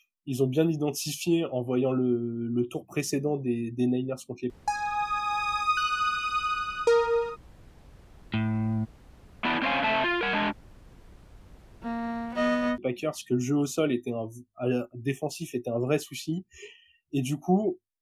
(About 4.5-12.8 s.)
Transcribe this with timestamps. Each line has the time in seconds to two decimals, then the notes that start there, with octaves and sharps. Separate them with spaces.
4.68 G#5 D#6
5.77 F#6
6.87 A#4
8.34 A2
9.45 B3 D4 E4
9.62 C4 C#4 C5 D5 F5 G#5
9.82 C3 A3 E5 A5
10.04 F4
10.21 A#4 F#5
10.33 G#3 D4
11.83 A#3
12.35 B3 D#5